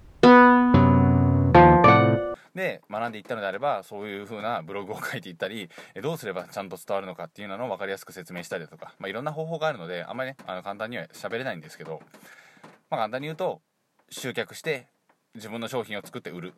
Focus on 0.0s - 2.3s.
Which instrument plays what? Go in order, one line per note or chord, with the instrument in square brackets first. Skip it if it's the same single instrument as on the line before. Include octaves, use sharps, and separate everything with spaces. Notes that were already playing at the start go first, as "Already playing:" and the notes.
[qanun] B3
[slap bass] F#2 C3 F#3
[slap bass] D#2 [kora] F3
[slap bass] A2 C3 [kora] D5 F#5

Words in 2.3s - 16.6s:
で学んでいったのであればそういう風なブログを書いていったり、え、どうすればちゃんと伝わるのかっていうのを分かりやすく説明したりだとか、まあ、いろんな方法があるのであんまりねあの簡単には喋れないんですけどまあ簡単に言うと集客して自分の商品を作って売る。